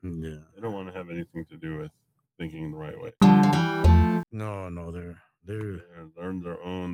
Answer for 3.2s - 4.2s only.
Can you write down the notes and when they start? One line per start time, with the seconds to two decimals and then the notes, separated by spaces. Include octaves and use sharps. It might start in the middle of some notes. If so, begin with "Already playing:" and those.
3.22 D3 F3 G3
3.43 F3
3.53 E3 G3
3.84 E2 F3 A3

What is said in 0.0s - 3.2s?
yeah. They don't want to have anything to do with thinking the right way.